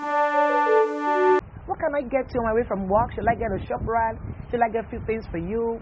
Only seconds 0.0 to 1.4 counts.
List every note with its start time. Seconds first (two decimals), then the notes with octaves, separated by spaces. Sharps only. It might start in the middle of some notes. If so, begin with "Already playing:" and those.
Already playing: D4
0.10 D5
0.34 C#5
0.49 B4
0.66 A4
0.82 D4
1.06 F#4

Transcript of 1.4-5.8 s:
what can I get you on my way from work? Should I get a shop ride? Should I get a few things for you?